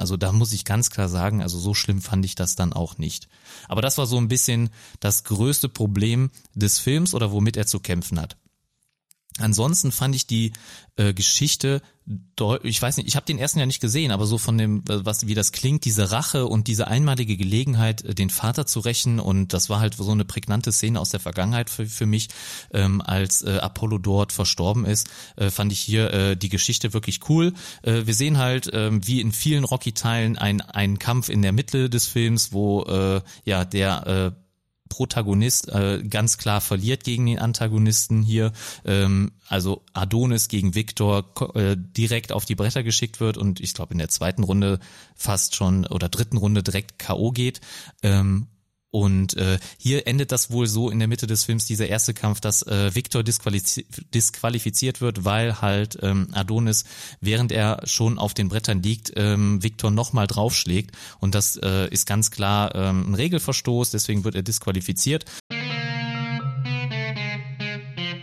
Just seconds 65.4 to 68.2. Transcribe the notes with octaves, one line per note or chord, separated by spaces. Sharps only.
D3 A#3
B3
C3 A#3
C#3
C3
B3
A3
G#3
G#3
F3